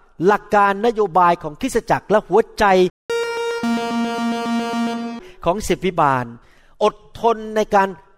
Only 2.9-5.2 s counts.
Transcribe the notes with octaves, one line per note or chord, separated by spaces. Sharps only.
A#4
A#3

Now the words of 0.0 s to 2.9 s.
หลักการนโยบายของคริสตจักรและหัวใจ